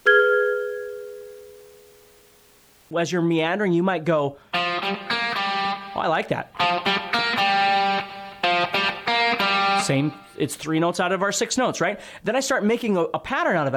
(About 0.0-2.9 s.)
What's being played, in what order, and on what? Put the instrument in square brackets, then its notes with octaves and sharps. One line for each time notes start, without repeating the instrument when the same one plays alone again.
[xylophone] G#4 B4 F6 G#6 G7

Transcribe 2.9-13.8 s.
As you're meandering, you might go, Oh, I like that. Same, it's three notes out of our six notes, right? Then I start making a, a pattern out of it.